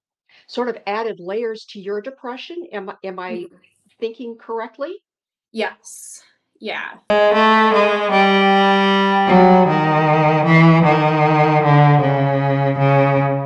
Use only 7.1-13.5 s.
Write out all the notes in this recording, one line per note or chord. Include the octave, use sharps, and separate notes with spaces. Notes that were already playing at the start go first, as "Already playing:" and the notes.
Already playing: G#3
A3
G#3
G3
F#3
D#3
E3
D#3
D3
C#3
C#3